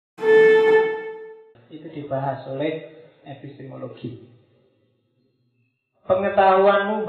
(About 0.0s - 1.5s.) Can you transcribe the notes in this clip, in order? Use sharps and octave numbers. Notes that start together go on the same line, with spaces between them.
A4